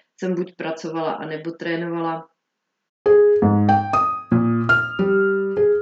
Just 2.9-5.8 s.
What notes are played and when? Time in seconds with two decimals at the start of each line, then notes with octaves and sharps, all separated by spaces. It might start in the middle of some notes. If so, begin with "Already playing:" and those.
3.06 G#4
3.42 G#2
3.69 G5
3.93 D#6
4.32 A#2
4.69 F6
4.99 G3
5.57 G#4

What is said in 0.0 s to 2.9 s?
jsem buď pracovala, anebo trénovala.